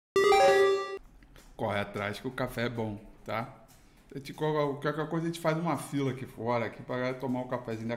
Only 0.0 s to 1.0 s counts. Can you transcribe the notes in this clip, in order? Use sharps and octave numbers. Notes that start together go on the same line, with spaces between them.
G4
G#4
G5
C#5
G4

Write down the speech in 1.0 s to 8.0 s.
Corre atrás que o café é bom tá? Qualquer coisa a gente faz uma fila aqui fora aqui para tomar um cafezinho da